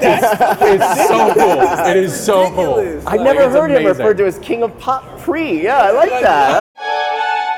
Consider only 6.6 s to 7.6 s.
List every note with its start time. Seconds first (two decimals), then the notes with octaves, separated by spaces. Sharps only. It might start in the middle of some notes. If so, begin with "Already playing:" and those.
6.78 A4 D5 F#5 G#5
7.15 F#5 G#5 A5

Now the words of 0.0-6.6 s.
it's so cool. It is so cool. I've Like, never it's heard him referred to as king of pop pre. Yeah, I like that.